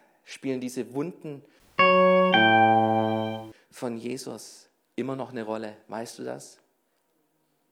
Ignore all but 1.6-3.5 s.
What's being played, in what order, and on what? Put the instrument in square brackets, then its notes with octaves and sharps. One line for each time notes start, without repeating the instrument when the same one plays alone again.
[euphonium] F#3 [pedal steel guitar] C#5
[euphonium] A2 [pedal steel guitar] G5